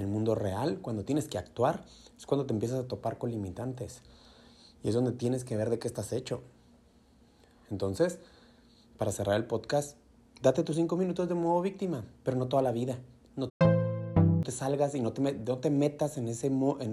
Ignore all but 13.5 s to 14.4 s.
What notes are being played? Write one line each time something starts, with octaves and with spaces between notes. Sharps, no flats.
A2 E3 C5
G2 E3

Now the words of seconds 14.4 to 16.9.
te salgas y no te, no te metas en ese, en